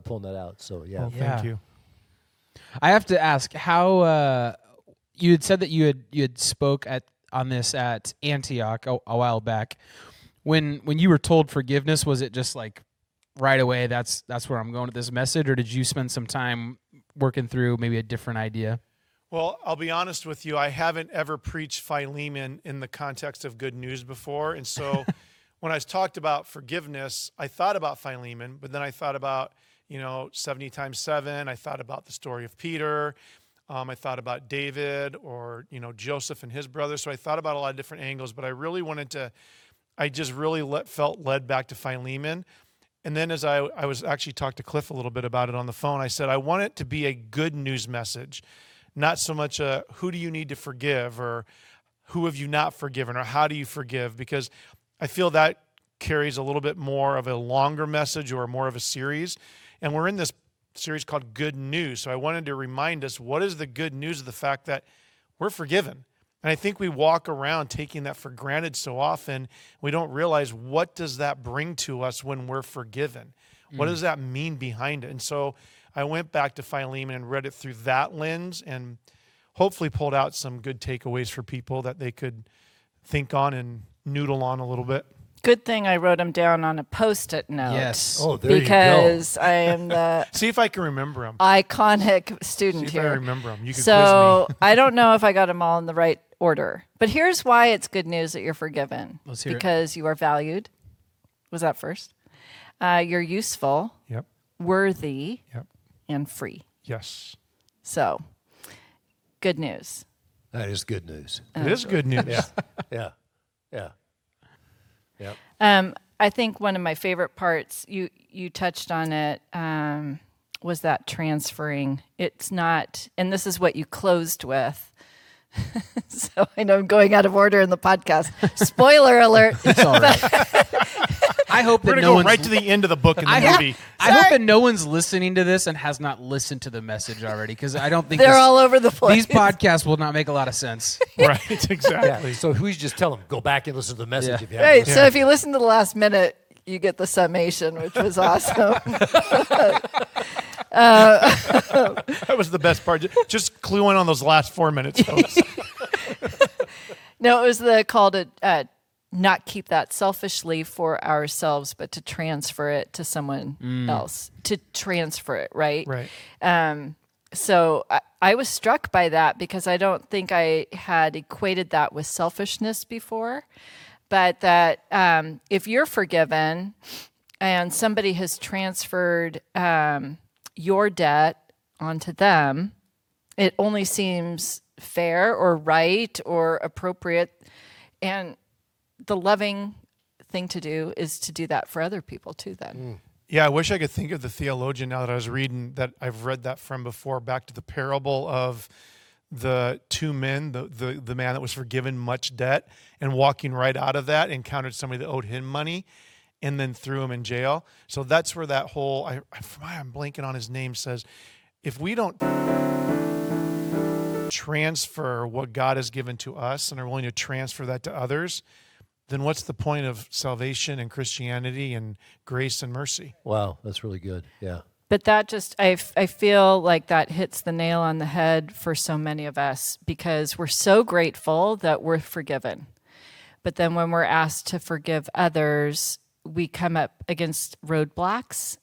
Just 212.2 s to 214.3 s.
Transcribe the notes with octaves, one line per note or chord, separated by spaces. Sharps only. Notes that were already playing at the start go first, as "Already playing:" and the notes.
Already playing: D3 F#3 C4 E4
D3 F#3 C4 E4
E3 A3 D4
E3 A3 D4
E3 G3 D4 A4
D4 A4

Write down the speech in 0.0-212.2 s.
of pulling that out. So yeah. Well, Yeah. thank you. I have to ask how uh, you had said that you had you had spoke at on this at Antioch a, a while back. When when you were told forgiveness, was it just like right away? That's that's where I'm going with this message, or did you spend some time working through maybe a different idea? Well, I'll be honest with you. I haven't ever preached Philemon in the context of good news before. And so when I was talked about forgiveness, I thought about Philemon, but then I thought about, you know, 70 times seven. I thought about the story of Peter. Um, I thought about David or, you know, Joseph and his brothers. So I thought about a lot of different angles, but I really wanted to, I just really let, felt led back to Philemon. And then as I, I was actually talked to Cliff a little bit about it on the phone, I said, I want it to be a good news message not so much a who do you need to forgive or who have you not forgiven or how do you forgive because I feel that carries a little bit more of a longer message or more of a series. And we're in this series called Good News. So I wanted to remind us what is the good news of the fact that we're forgiven. And I think we walk around taking that for granted so often. We don't realize what does that bring to us when we're forgiven? What does mm. that mean behind it? And so I went back to Philemon and read it through that lens and hopefully pulled out some good takeaways for people that they could think on and noodle on a little bit. Good thing I wrote them down on a post-it note. Yes. Oh, there you go. because I am the See if I can remember them. iconic student See if I remember them. You can So quiz me. I don't know if I got them all in the right order, but here's why it's good news that you're forgiven. Let's hear it. because you are valued. Was that first? Uh, you're useful, Yep. worthy, Yep. and free. Yes. So, good news. That is good news. It is good news. Yeah. Yeah. Yeah. Yep. Um, I think one of my favorite parts you you touched on it um, was that transferring. It's not, and this is what you closed with. so I know I'm going out of order in the podcast. Spoiler alert. It's all right. I hope We're that gonna no go one's right to the end of the book in the I, movie. I hope that no one's listening to this and has not listened to the message already because I don't think They're this- all over the place. these podcasts will not make a lot of sense. right. Yeah. Exactly. So we just tell them go back and listen to the message Yeah. if you haven't. Right. listened. So if you listen to the last minute, you get the summation, which was awesome. That was the best part. Just clue in on those last four minutes. folks. no, it was the call to uh, not keep that selfishly for ourselves, but to transfer it to someone else, to transfer it, right? right. Um, so I, I was struck by that because I don't think I had equated that with selfishness before, but that um, if you're forgiven and somebody has transferred um, your debt onto them, it only seems fair or right or appropriate. And the loving thing to do is to do that for other people too, then. Mm. Yeah, I wish I could think of the theologian now that I was reading that I've read that from before, back to the parable of the two men, the, the, the man that was forgiven much debt and walking right out of that encountered somebody that owed him money and then threw him in jail. So that's where that whole, I, I, I'm blanking on his name, says, if we don't